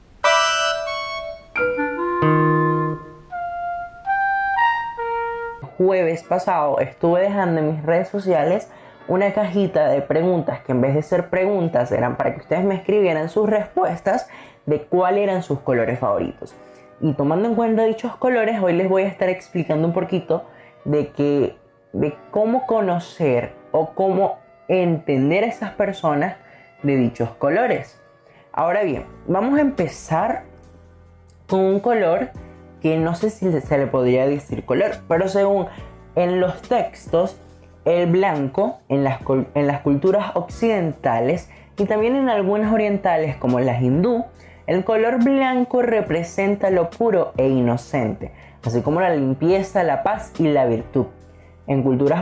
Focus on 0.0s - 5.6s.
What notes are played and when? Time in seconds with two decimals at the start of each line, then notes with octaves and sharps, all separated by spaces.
0.24 D5 E5 B5 D6 E6 F#6 G6
0.87 C#6
1.56 B4 F6 D7
1.77 D4
1.96 F4
2.22 D#3
3.32 F5
4.07 G5
4.56 A#5
4.99 A#4